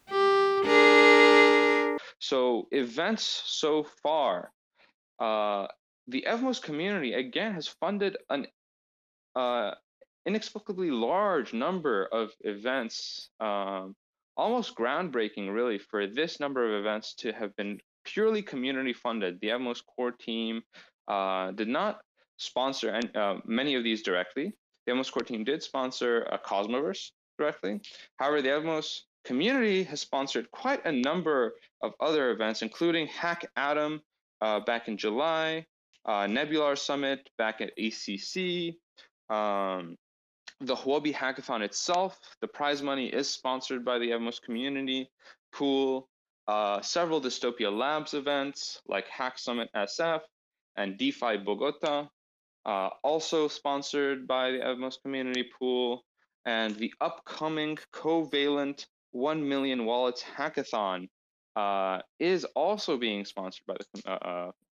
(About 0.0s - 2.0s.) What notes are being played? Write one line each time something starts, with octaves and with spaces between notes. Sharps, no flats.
G4
D4 G#4 A#4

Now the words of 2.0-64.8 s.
So, events so far, uh, the Evmos community again has funded an uh, inexplicably large number of events, um, almost groundbreaking, really, for this number of events to have been purely community funded. The Evmos core team uh, did not sponsor any, uh, many of these directly the Evmos core team did sponsor a Cosmoverse directly. However, the Evmos community has sponsored quite a number of other events, including Hack Atom uh, back in July, uh, Nebular Summit back at ACC, um, the Huobi Hackathon itself. The prize money is sponsored by the Evmos community pool. Uh, several Dystopia Labs events like Hack Summit SF and DeFi Bogota uh, also sponsored by the Evmos Community Pool, and the upcoming Covalent 1 Million Wallets Hackathon uh, is also being sponsored by the uh, uh